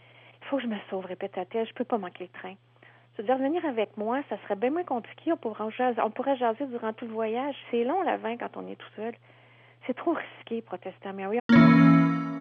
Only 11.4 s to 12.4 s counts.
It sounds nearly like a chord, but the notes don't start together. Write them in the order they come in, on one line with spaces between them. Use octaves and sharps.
A#3 C#4 E3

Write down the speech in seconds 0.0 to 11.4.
Il faut que je me sauve, répéta-t-elle. Je peux pas manquer le train. Tu devais venir avec moi, ça serait bien moins compliqué. On pourrait, jaser, on pourrait jaser durant tout le voyage. C'est long, la vin, quand on est tout seul. C'est trop risqué, protesta Mary.